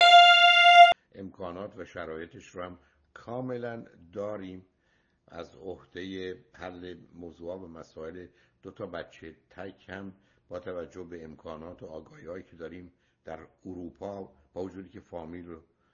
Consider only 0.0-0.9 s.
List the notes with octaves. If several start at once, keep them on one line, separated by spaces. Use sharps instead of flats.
F5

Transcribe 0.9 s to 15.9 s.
امکانات و شرایطش رو هم کاملا داریم. از عهده حل موضوع و مسائل دو تا بچه تک هم با توجه به امکانات و آگاهی که داریم در اروپا با وجودی که فامیل و